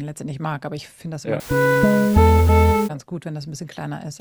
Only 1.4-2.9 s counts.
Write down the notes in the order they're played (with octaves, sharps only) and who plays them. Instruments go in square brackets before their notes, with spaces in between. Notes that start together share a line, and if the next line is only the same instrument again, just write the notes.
[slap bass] C#3 [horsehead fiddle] B4
[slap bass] G#3
[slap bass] E2 [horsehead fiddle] A4
[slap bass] G#3 [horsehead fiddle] A4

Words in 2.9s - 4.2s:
ganz gut, wenn das ein bisschen kleiner ist.